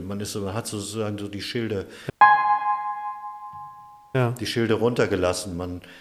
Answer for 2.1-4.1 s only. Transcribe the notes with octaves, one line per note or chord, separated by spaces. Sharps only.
G#5 C6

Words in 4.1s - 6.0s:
die Schilde runtergelassen. Man,